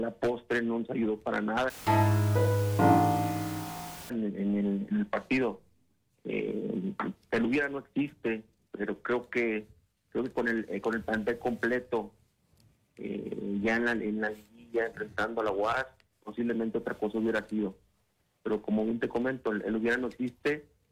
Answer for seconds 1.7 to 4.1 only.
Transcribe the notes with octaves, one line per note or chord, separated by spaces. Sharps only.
G#2 E4 A5
B4
A1 D4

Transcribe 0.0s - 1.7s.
la postre no nos ayudó para nada